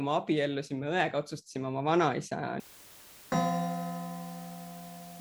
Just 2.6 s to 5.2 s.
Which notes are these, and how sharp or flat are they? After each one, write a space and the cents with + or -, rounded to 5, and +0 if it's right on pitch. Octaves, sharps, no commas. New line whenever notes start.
F3 -5 C4 -45